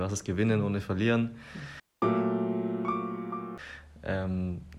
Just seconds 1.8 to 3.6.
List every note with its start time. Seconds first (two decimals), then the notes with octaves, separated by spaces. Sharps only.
2.02 A#2 F#3 A3 D6
2.85 C#6
2.88 D6
3.32 D6